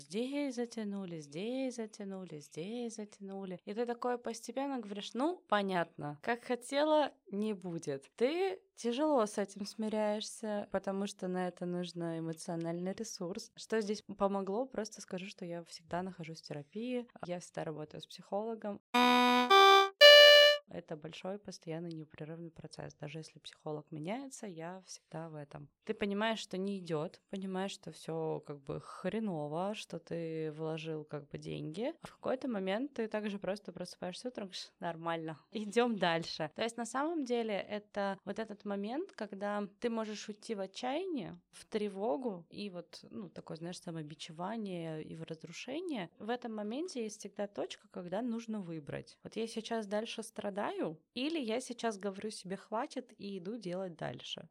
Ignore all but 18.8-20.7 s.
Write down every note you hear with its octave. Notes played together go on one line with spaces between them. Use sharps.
B3
G4
D5